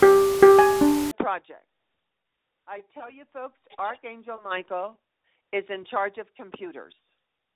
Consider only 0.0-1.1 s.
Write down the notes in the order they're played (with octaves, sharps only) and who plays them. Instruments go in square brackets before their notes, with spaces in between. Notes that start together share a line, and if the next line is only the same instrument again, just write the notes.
[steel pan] G4
G4
G#5
D4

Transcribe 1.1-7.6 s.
project. I tell you, folks, Archangel Michael is in charge of computers.